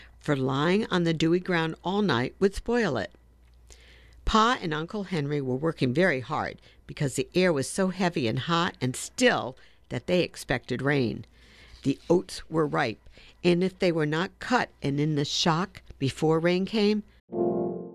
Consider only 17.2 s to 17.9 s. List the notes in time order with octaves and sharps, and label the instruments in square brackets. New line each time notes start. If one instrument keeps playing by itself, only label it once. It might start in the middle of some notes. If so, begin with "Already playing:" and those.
[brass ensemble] C2 A#2 F3 A3 F4